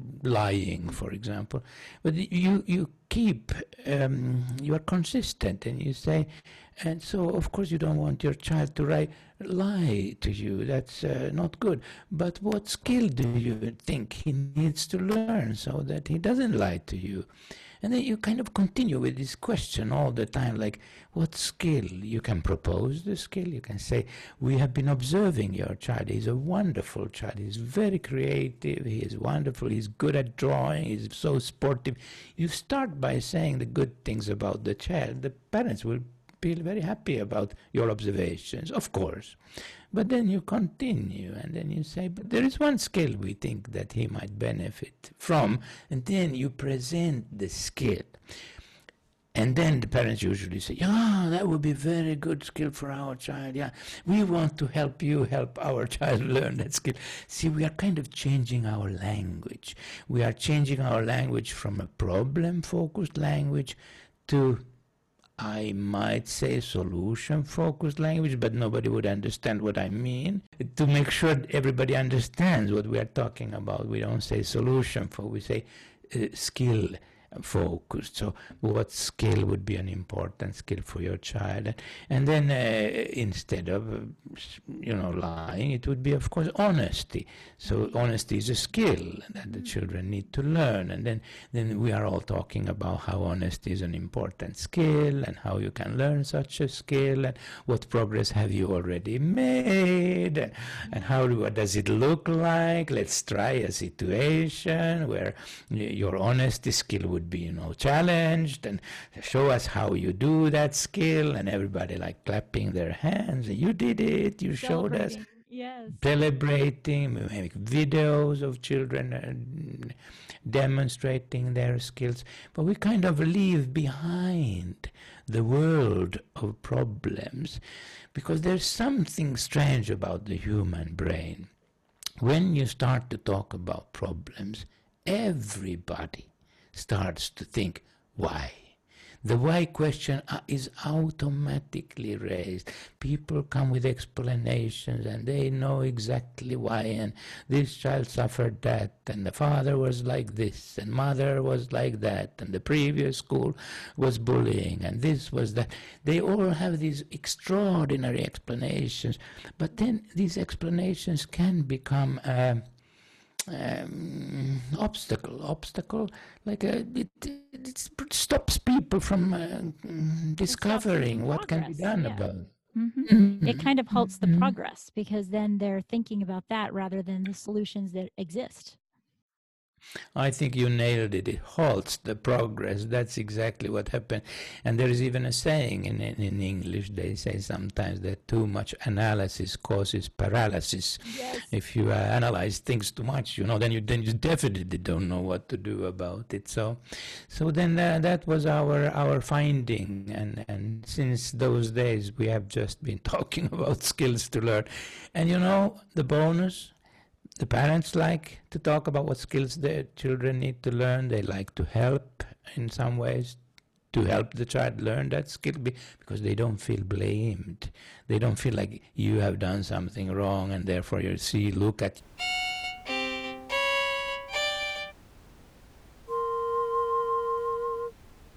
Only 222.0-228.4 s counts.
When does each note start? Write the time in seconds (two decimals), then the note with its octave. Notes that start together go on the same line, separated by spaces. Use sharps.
222.19 F#5 F6
222.86 C4 G4
223.50 C#5 B5
224.29 D5 G5
226.08 A#4 C6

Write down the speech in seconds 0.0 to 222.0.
lying, for example. But you, you keep, um, you are consistent and you say, and so of course you don't want your child to lie, lie to you. That's uh, not good. But what skill do you think he needs to learn so that he doesn't lie to you? And then you kind of continue with this question all the time, like, what skill? You can propose the skill. You can say, we have been observing your child. He's a wonderful child. He's very creative. He is wonderful. He's good at drawing. He's so sportive. You start by saying the good things about the child. The parents will feel very happy about your observations, of course. But then you continue and then you say, but there is one skill we think that he might benefit from, and then you present the skill. And then the parents usually say, Yeah, that would be very good skill for our child. Yeah, we want to help you help our child learn that skill. See, we are kind of changing our language. We are changing our language from a problem focused language to I might say solution focused language, but nobody would understand what I mean. To make sure everybody understands what we are talking about, we don't say solution for, we say uh, skill focused. So, what skill would be an important skill for your child? And then, uh, instead of you know lying, it would be, of course, honesty. So, honesty is a skill that the children need to learn. And then, then we are all talking about how honesty is an important skill and how you can learn such a skill and what progress have you already made and how what does it look like? Let's try a situation where your honesty skill would would be, you know, challenged and show us how you do that skill, and everybody like clapping their hands. You did it. You showed us. Yes. Celebrating, we make videos of children uh, demonstrating their skills, but we kind of leave behind the world of problems because there's something strange about the human brain. When you start to talk about problems, everybody starts to think, why? The why question uh, is automatically raised. People come with explanations and they know exactly why. And this child suffered that, and the father was like this, and mother was like that, and the previous school was bullying, and this was that. They all have these extraordinary explanations, but then these explanations can become. Uh, um, obstacle obstacle like a, uh, it, it stops people from uh, discovering what can be done yeah. about mm-hmm. Mm-hmm. it kind of halts the mm-hmm. progress because then they're thinking about that rather than the solutions that exist I think you nailed it. It halts the progress. That's exactly what happened. And there is even a saying in, in, English, they say sometimes that too much analysis causes paralysis. Yes. If you uh, analyze things too much, you know, then you then you definitely don't know what to do about it. So, so then uh, that was our our finding. And, and since those days, we have just been talking about skills to learn. And you know, the bonus the parents like to talk about what skills their children need to learn. They like to help in some ways to help the child learn that skill because they don't feel blamed. They don't feel like you have done something wrong and therefore you see, look at